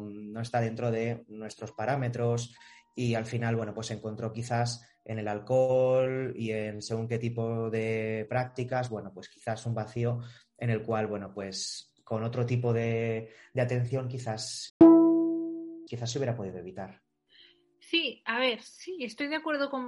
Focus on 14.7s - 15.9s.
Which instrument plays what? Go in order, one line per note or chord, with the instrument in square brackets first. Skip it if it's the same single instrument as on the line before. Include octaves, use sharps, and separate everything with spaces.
[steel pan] E4